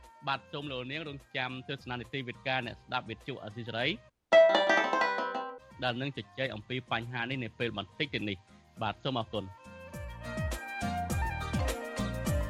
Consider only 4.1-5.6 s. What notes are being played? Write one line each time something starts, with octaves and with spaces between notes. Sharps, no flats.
G3 E5
G3
D5
G3 G4
A4
C4
C5
G3 B4
C4
C4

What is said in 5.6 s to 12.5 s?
ដែលនឹងជជែកអំពីបញ្ហានេះនៅពេលបន្តិចទៀតនេះបាទសូមអរគុណ